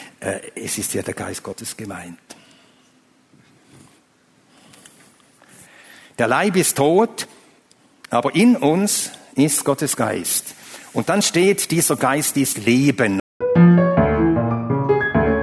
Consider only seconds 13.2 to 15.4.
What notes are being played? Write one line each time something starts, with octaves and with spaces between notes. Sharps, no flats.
B4
F3
C#5
D2
E3
A#2
D6
C#3
G#4
G#6
D2
C#4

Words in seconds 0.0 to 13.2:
äh, es ist ja der Geist Gottes gemeint. Der Leib ist tot, aber in uns ist Gottes Geist. Und dann steht, dieser Geist ist Leben.